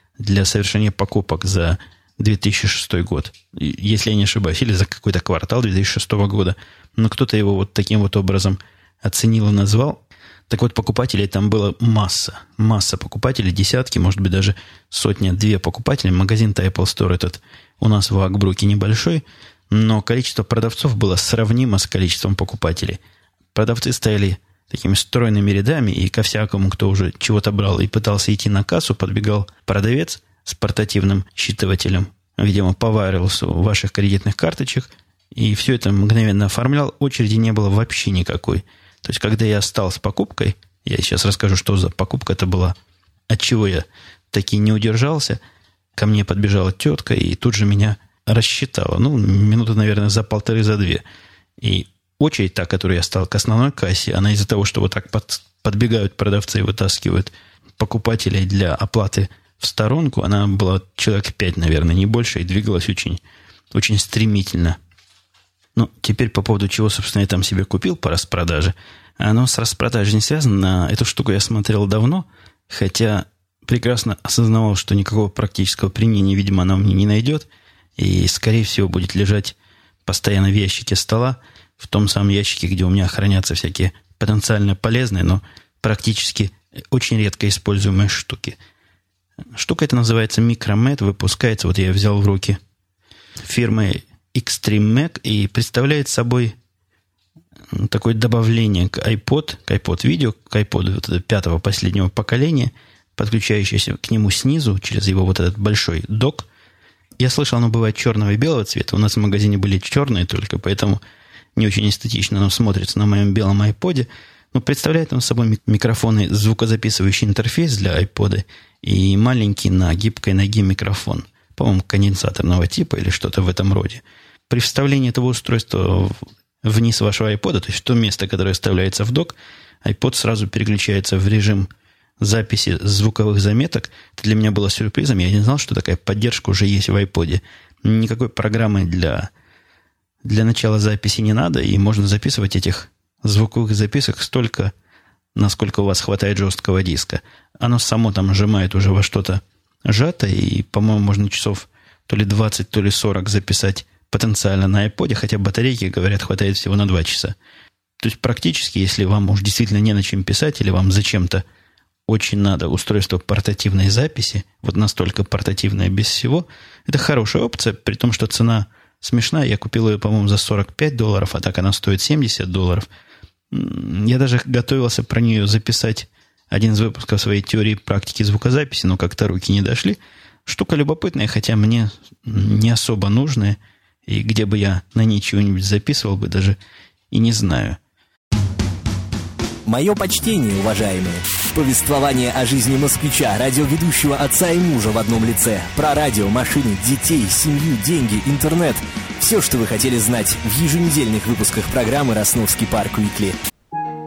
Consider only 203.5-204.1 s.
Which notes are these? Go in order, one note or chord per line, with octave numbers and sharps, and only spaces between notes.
D#3 G#5
A#3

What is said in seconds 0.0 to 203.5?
для совершения покупок за 2006 год, если я не ошибаюсь, или за какой-то квартал 2006 года. Но кто-то его вот таким вот образом оценил и назвал. Так вот, покупателей там было масса. Масса покупателей, десятки, может быть, даже сотня-две покупателей. Магазин-то Apple Store этот у нас в Акбруке небольшой, но количество продавцов было сравнимо с количеством покупателей. Продавцы стояли такими стройными рядами, и ко всякому, кто уже чего-то брал и пытался идти на кассу, подбегал продавец с портативным считывателем, видимо, по вайрусу ваших кредитных карточек, и все это мгновенно оформлял. Очереди не было вообще никакой. То есть, когда я стал с покупкой, я сейчас расскажу, что за покупка это была, от чего я таки не удержался, ко мне подбежала тетка и тут же меня рассчитала. Ну, минуты, наверное, за полторы, за две. И очередь та, которую я стал к основной кассе, она из-за того, что вот так под, подбегают продавцы и вытаскивают покупателей для оплаты в сторонку, она была человек пять, наверное, не больше, и двигалась очень, очень стремительно. Ну, теперь по поводу чего, собственно, я там себе купил по распродаже. Оно с распродажей не связано. Эту штуку я смотрел давно, хотя прекрасно осознавал, что никакого практического применения, видимо, она мне не найдет. И, скорее всего, будет лежать постоянно в ящике стола, в том самом ящике, где у меня хранятся всякие потенциально полезные, но практически очень редко используемые штуки. Штука эта называется Micromet, выпускается, вот я взял в руки, фирмы Extreme Mac и представляет собой такое добавление к iPod, к iPod видео, к iPod вот пятого последнего поколения, подключающееся к нему снизу через его вот этот большой док. Я слышал, оно бывает черного и белого цвета. У нас в магазине были черные только, поэтому не очень эстетично оно смотрится на моем белом iPod. Но представляет он собой микрофоны, звукозаписывающий интерфейс для iPod и маленький на гибкой ноге микрофон. По-моему, конденсаторного типа или что-то в этом роде при вставлении этого устройства вниз вашего iPod, то есть то место, которое вставляется в док, iPod сразу переключается в режим записи звуковых заметок. Это для меня было сюрпризом. Я не знал, что такая поддержка уже есть в iPod. Никакой программы для, для начала записи не надо, и можно записывать этих звуковых записок столько, насколько у вас хватает жесткого диска. Оно само там сжимает уже во что-то сжатое, и, по-моему, можно часов то ли 20, то ли 40 записать потенциально на iPod, хотя батарейки, говорят, хватает всего на 2 часа. То есть практически, если вам уж действительно не на чем писать, или вам зачем-то очень надо устройство портативной записи, вот настолько портативное без всего, это хорошая опция, при том, что цена смешная. Я купил ее, по-моему, за 45 долларов, а так она стоит 70 долларов. Я даже готовился про нее записать один из выпусков своей теории практики звукозаписи, но как-то руки не дошли. Штука любопытная, хотя мне не особо нужная– и где бы я на ней чего-нибудь записывал бы, даже и не знаю. Мое почтение, уважаемые. Повествование о жизни москвича, радиоведущего отца и мужа в одном лице. Про радио, машины, детей, семью, деньги, интернет. Все, что вы хотели знать в еженедельных выпусках программы «Росновский парк Уикли».